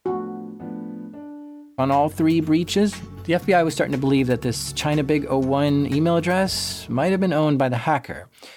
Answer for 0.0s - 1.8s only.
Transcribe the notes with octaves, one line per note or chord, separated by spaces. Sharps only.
A2 F3 B3 D4 F#4
A2 F3 B3 D4
D4